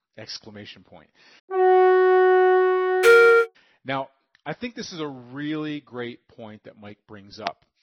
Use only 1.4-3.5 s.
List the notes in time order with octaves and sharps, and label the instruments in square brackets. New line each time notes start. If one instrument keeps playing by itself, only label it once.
[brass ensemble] F#4
[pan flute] A#4